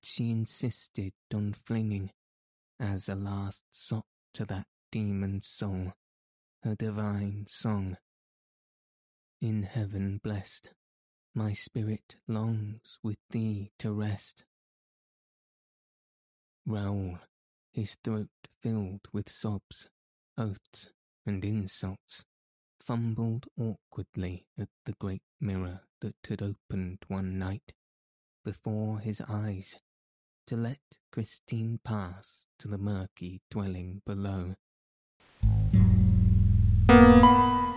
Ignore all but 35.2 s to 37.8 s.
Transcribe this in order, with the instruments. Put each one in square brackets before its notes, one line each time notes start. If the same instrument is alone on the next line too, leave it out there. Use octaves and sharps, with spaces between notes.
[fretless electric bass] G#1
E1 G#2 F#3
[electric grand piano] A#3 B3
B5